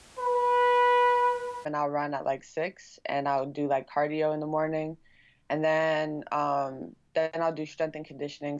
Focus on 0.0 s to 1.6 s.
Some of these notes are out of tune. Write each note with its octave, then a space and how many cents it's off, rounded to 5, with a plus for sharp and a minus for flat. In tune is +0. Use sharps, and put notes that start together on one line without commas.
B4 -15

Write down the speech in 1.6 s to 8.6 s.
and I'll run at like six and I'll do like cardio in the morning, and then um, then I'll do strength and conditioning.